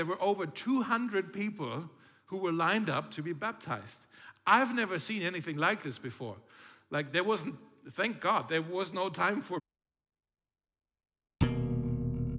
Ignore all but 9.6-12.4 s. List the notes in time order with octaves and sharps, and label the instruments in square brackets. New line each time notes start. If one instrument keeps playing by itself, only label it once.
[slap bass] D#1 B2 A#3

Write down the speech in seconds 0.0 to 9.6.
there were over 200 people who were lined up to be baptized. I've never seen anything like this before. Like, there wasn't thank God there was no time for,